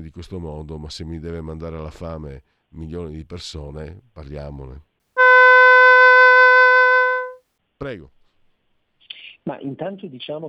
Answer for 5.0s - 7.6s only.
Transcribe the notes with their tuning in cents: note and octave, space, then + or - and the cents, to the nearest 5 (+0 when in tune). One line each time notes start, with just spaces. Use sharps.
B4 +40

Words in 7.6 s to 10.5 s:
Prego. Ma intanto diciamo